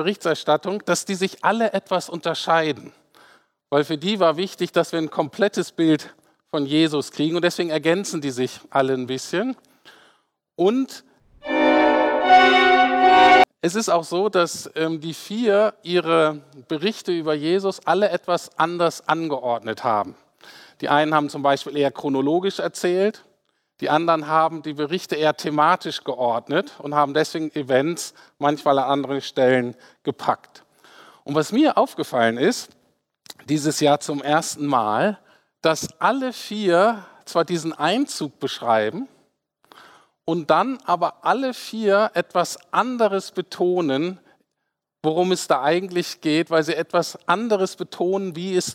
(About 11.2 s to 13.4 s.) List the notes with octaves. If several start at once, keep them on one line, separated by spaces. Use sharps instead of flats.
C4 D#4 F#4 A4 D5
C4 F#4 G4 F#5
C4 D#4 F#4 G4 F#5